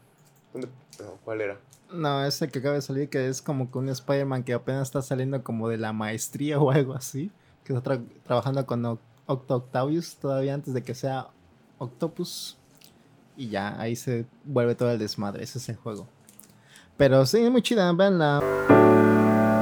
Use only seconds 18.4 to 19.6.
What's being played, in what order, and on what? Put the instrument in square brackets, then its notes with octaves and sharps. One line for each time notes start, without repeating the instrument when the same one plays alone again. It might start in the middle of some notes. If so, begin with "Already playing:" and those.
Already playing: [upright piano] G1 G2
A2 F#3 A3 D4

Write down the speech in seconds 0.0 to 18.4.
donde- no, ¿Cuál era? No, ese que acaba de salir, que es como que un Spider-Man que apenas está saliendo como de la maestría o algo así. Que está tra- trabajando con Oc- Octo Octavius todavía antes de que sea Octopus. Y ya, ahí se vuelve todo el desmadre. Ese es el juego. Pero sí, es muy chida, véanla.